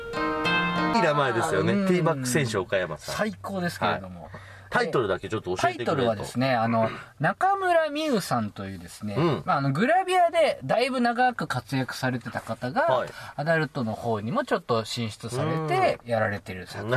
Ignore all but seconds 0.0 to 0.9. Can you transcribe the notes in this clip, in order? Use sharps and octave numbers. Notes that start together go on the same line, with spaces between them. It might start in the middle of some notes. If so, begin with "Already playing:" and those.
Already playing: A#4
C4 D#4
F3 C5
A#3 D#4